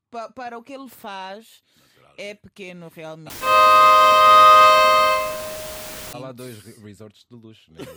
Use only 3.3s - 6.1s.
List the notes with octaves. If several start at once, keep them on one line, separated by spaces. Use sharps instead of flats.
C5 D#5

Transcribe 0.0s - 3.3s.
Pa- para o que ele faz, é pequeno realmente.